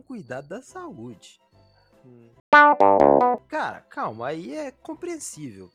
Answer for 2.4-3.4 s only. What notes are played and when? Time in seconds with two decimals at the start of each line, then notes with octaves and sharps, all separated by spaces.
2.53 D4
2.80 G2
3.00 C#2
3.21 B3